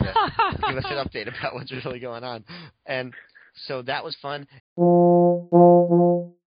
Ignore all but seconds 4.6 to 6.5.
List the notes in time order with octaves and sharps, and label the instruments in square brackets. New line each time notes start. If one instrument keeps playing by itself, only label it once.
[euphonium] F3
F3
F3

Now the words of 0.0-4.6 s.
give us an update about what's really going on. And so that was fun.